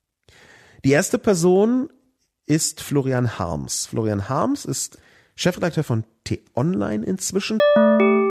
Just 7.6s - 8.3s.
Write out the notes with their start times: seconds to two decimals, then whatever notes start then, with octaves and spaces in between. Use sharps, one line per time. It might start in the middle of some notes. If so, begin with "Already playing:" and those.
Already playing: D5
7.76 A3
8.00 G4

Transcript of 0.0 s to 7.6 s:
Die erste Person ist Florian Harms. Florian Harms ist Chefredakteur von T-Online inzwischen.